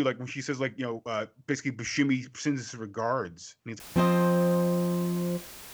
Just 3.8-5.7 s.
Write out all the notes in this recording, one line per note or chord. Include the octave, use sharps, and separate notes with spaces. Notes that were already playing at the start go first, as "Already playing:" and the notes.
F3 C4 C5 D#5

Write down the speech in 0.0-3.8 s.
Like when she says, like you know, uh, basically Buscemi sends his regards, and he's